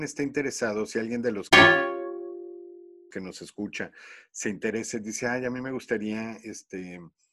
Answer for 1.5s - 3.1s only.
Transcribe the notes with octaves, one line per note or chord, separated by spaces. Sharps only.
F4 G4 C#5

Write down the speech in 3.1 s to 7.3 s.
que nos escucha se interesa, dice, ay, a mí me gustaría este,